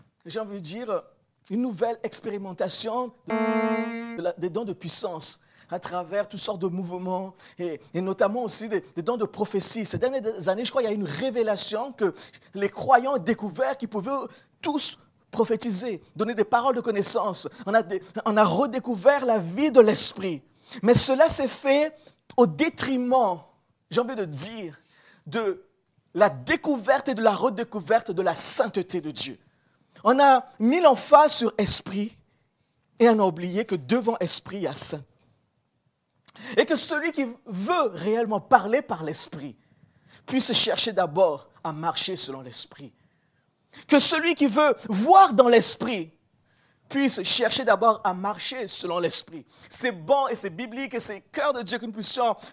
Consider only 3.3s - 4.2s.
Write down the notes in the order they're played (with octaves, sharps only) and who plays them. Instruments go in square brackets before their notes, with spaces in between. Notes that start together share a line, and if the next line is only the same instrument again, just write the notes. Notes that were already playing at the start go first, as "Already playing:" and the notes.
Already playing: [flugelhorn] A3 [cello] A#3